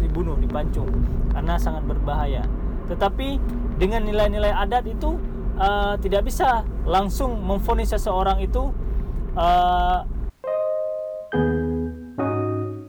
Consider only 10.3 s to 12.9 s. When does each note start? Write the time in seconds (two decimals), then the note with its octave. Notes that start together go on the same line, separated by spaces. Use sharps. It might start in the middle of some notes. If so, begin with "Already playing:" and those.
10.44 C5 D#5
11.32 D#2 B3 G#4 G6
12.18 G#2 C#4 D#4 F#4 D#6